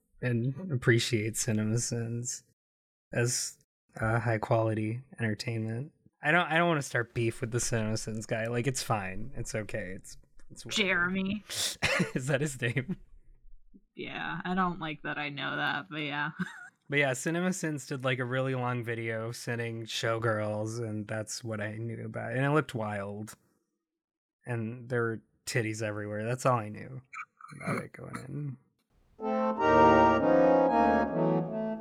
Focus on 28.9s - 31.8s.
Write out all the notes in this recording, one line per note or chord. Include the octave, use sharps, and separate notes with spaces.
A3 C4 A4
D#2 A2 D#4 G4 A#4 A#5
F3 B3 C#4 D#4
D2 A#3 C#4 D#4 G#5
E3 F#3 A3 B3
A3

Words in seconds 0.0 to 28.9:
and appreciate CinemaSins as uh, high quality entertainment. I don't. I don't want to start beef with the CinemaSins guy. Like it's fine. It's okay. It's it's. Jeremy. Is that his name? Yeah, I don't like that I know that, but yeah. But yeah, CinemaSins did like a really long video sending showgirls, and that's what I knew about it. And it looked wild. And there were titties everywhere. That's all I knew about it going in.